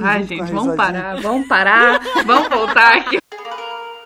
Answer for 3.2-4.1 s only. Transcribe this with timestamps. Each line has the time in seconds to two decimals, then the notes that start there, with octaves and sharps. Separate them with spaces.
3.32 G#4
3.38 B3
3.45 A#3
3.51 B4
3.58 A#4